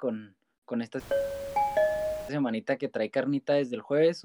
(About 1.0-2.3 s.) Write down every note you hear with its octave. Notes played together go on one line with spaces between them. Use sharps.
C#5
G#5
D#5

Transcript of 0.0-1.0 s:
con, con esta